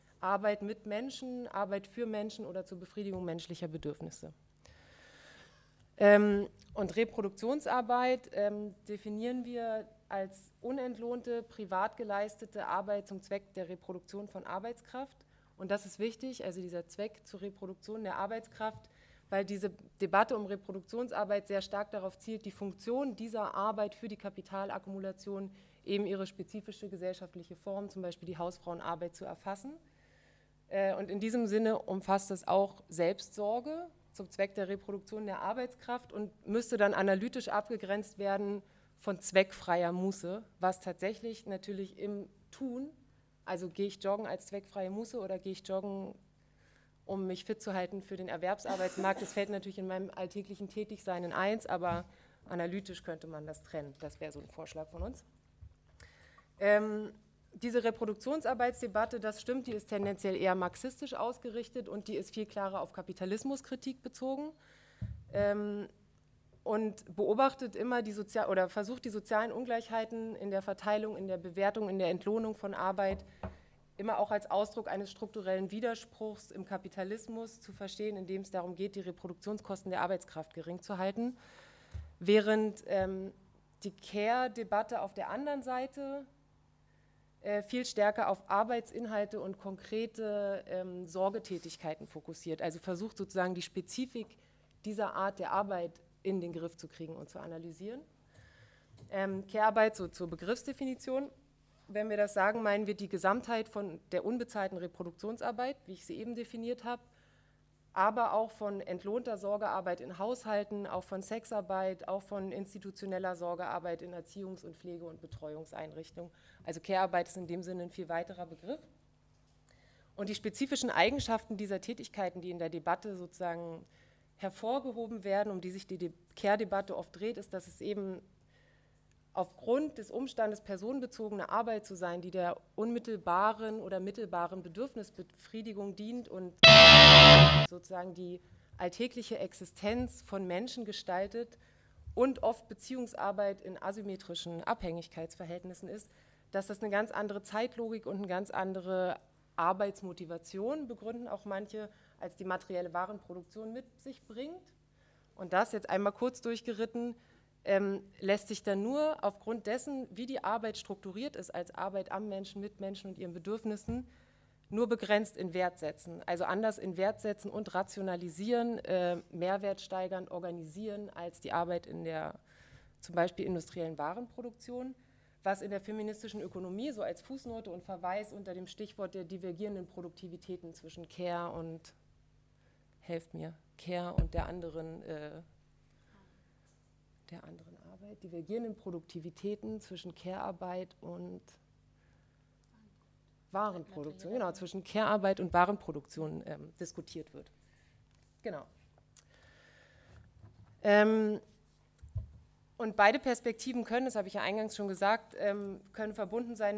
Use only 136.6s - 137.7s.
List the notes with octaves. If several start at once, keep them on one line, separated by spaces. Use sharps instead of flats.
D2 E5